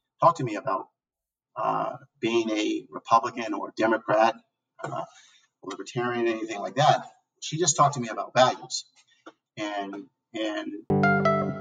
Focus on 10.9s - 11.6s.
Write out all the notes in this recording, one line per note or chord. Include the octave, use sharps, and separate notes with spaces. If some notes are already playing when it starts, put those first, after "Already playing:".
Already playing: G2 D3 G3
F5
E5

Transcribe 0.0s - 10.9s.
talked to me about uh, being a Republican or Democrat, uh, libertarian, anything like that. She just talked to me about values, and and